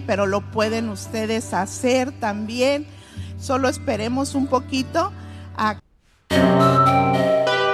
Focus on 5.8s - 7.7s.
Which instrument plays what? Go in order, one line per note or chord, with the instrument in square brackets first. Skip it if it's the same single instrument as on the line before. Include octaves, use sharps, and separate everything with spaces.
[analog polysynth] F#2 C3 [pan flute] D#5
[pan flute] E6
G5
D#5
[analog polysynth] G4 B4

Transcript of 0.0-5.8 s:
pero lo pueden ustedes hacer también. Solo esperemos un poquito a